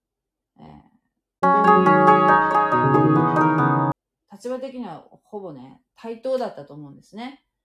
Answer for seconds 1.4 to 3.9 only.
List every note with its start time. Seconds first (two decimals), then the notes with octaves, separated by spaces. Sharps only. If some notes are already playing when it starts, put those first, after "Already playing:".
1.42 F#3 C#4
1.54 G#3
1.64 F#3 G#4 C#5
1.75 F#3
1.85 D#3 C#4
2.07 G#4 C#5
2.28 D#4
2.51 G#4 C#5
2.72 B2 D#4
2.83 C#3
2.94 D#3 G#4 C#5
3.04 D#3
3.16 E3 B3
3.36 D#3 D#4
3.41 A#4
3.58 C#3 B3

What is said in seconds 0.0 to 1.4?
えー